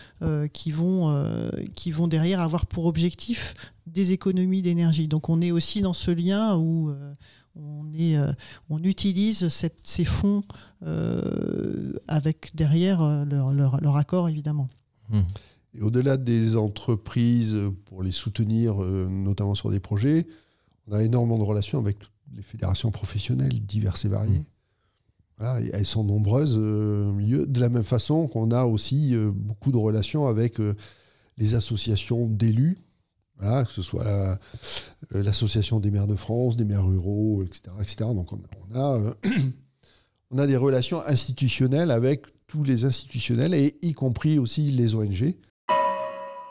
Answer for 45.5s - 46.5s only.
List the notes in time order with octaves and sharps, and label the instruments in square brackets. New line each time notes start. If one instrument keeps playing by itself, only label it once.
[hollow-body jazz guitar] C#5 D#5 B5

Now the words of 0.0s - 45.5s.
euh, qui vont euh, qui vont derrière avoir pour objectif des économies d'énergie. Donc on est aussi dans ce lien où euh, on est euh, on utilise cette, ces fonds euh, avec derrière leur, leur, leur accord évidemment. Mmh. Et au-delà des entreprises, pour les soutenir, euh, notamment sur des projets, on a énormément de relations avec toutes les fédérations professionnelles diverses et variées. Voilà, elles sont nombreuses euh, au milieu. De la même façon qu'on a aussi euh, beaucoup de relations avec euh, les associations d'élus, voilà, que ce soit la- l'association des maires de France, des maires ruraux, etc. etc. Donc on, on a, on a des relations institutionnelles avec tous les institutionnels, et y compris aussi les ONG.